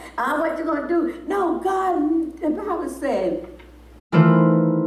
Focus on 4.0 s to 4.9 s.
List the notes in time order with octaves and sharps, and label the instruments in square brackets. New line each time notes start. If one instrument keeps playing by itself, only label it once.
[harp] D#3 E3 A3 E4 F4 C5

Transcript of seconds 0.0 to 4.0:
Uh, what you to do? No, God, the Bible said,